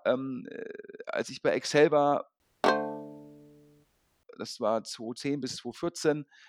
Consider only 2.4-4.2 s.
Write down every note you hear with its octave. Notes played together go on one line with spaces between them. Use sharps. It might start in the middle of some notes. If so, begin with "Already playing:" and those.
D3 A3 C5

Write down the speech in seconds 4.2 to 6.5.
das war 2010 bis 2014,